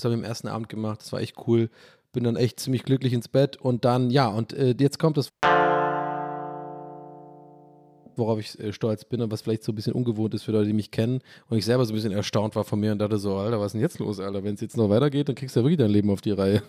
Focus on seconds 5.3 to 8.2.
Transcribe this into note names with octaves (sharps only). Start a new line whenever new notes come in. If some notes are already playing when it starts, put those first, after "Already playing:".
D3 F3